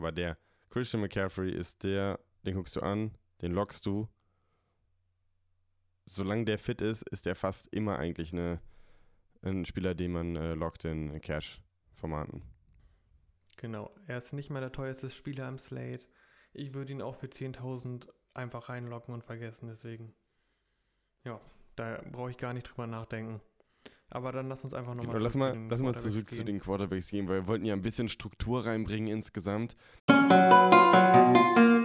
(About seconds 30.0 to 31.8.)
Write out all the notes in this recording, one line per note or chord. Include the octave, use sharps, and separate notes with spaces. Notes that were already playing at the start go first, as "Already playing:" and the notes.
C#4
F#3
B4
F4
F#3
B2
F4
A#3